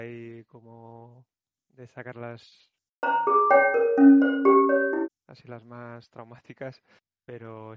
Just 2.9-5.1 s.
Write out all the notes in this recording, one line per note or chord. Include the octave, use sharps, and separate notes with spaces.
C5 A#5
G#4
C#5 G5
A#4
C#4
C5
G4
C#5
E4